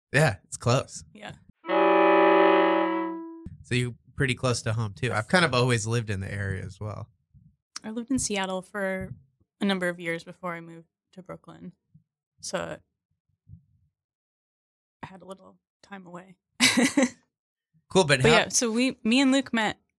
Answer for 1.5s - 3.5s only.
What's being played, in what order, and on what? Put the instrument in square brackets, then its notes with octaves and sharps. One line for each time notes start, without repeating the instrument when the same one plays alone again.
[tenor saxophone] F#3 [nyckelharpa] E4 [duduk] G4 [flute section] D5 G#5 D#6